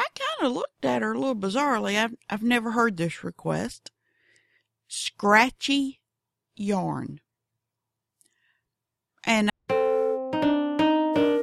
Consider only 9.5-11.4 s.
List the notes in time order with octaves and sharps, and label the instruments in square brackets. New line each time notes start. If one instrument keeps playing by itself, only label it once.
[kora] C4 [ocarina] A4
[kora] D#4
D4
D#4
[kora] D4 [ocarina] A#4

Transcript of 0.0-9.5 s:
I kind of looked at her a little bizarrely. I've, I've never heard this request. Scratchy yarn. And